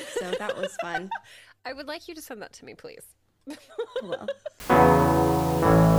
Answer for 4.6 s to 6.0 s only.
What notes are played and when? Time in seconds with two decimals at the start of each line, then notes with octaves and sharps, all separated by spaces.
4.70 E2 C#3 F#3 B3
5.62 A1 A2 E3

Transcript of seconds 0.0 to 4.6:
So that was fun. I would like you to send that to me, please. Well,